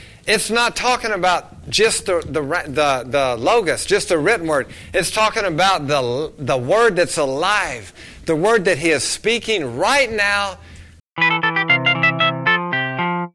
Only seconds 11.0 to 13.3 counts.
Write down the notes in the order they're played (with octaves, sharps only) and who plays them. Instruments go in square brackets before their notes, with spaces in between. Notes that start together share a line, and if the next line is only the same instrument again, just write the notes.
[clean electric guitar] E3 B4
A4
E3 A4
G4
C3 F5
F5
E3
E5
C3 E5
F3 A4
C3 G4
F3